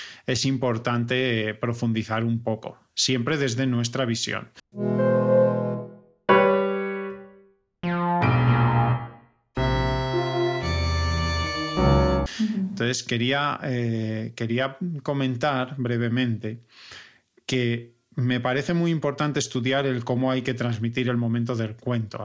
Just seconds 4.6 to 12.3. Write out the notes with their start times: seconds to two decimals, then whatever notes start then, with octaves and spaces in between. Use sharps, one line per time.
4.75 B2 E3 G#3
4.98 C5
6.29 G3 B4 C#5
7.83 F3
8.21 E1 B1 D7
8.47 A#2
9.57 A#1 C3 E5
10.13 F4
10.63 E2 D5 C#7
11.43 D#3
11.77 C#2 F#3 C#4